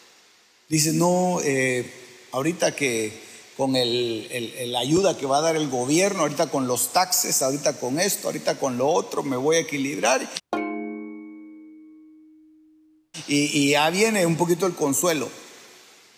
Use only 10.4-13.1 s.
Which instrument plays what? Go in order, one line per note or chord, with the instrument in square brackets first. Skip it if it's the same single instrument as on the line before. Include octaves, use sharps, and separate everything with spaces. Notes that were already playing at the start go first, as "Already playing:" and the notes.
[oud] A3 G#4 C5 [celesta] D#4 C#7 [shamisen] F4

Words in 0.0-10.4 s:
Dice, no, eh, ahorita que con el, la ayuda que va a dar el gobierno, ahorita con los taxes, ahorita con esto, ahorita con lo otro, me voy a equilibrar